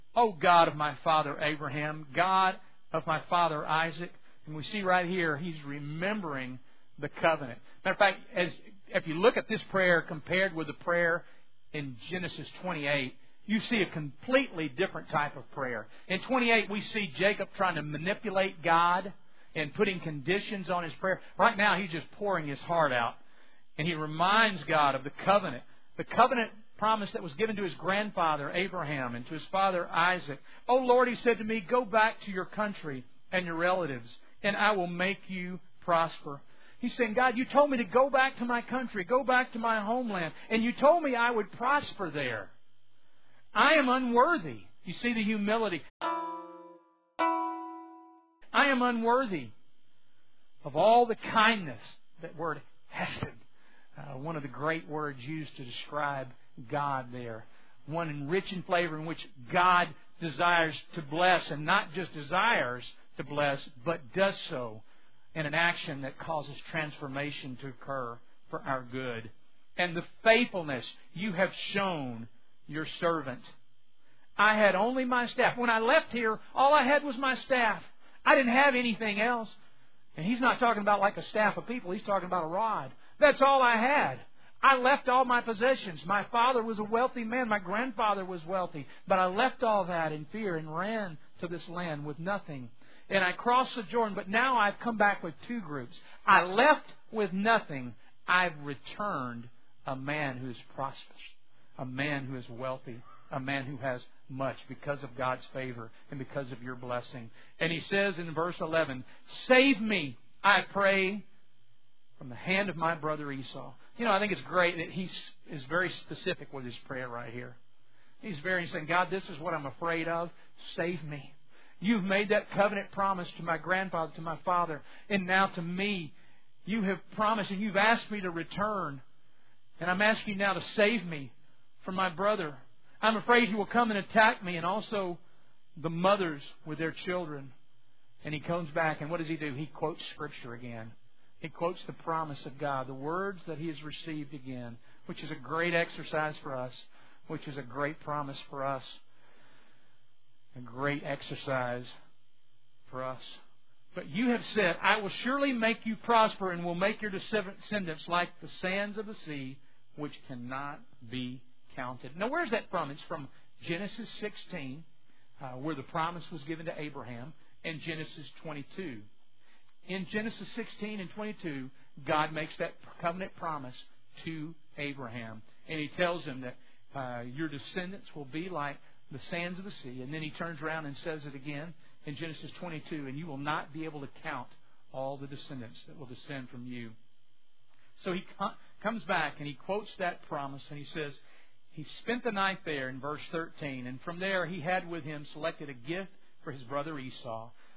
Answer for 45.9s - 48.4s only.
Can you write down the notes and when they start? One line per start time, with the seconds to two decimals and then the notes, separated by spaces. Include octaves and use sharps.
46.01 F3 E4 D5
47.19 E4 F#4